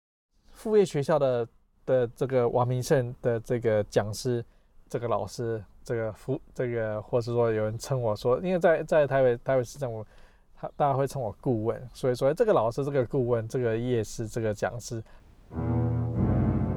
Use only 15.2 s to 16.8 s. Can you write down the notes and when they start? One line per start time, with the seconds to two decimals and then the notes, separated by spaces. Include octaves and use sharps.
15.54 E2 A#2
16.14 F#1 B1 G#2 A3